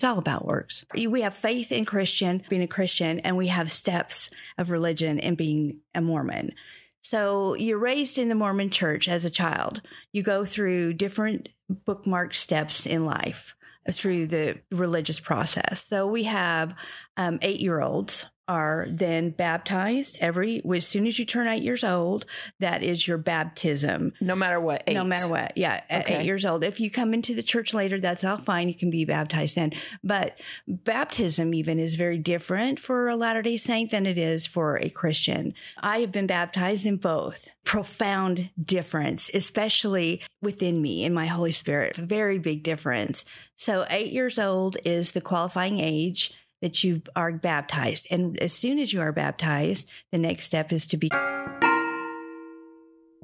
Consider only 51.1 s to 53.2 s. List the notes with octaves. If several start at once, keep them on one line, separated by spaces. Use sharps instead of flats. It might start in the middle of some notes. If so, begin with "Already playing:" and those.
C#4 G4 F5
E4 A#4 A#5 C6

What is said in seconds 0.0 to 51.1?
all about works. We have faith in Christian, being a Christian, and we have steps of religion and being a Mormon. So you're raised in the Mormon church as a child. You go through different bookmark steps in life through the religious process. So we have um, eight year olds are then baptized every as soon as you turn eight years old. That is your baptism. No matter what. Eight. No matter what. Yeah, at okay. eight years old. If you come into the church later, that's all fine. You can be baptized then. But baptism even is very different for a Latter Day Saint than it is for a Christian. I have been baptized in both. Profound difference, especially within me in my Holy Spirit. Very big difference. So eight years old is the qualifying age that you are baptized. And as soon as you are baptized, the next step is to be